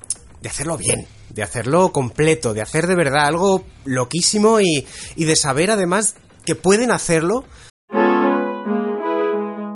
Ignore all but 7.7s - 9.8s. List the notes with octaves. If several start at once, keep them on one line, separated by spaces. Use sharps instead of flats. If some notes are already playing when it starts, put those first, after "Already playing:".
G#3 B3 C#4 F4 A4
B4
G#3 A#3
E4 G#4 B4
G#3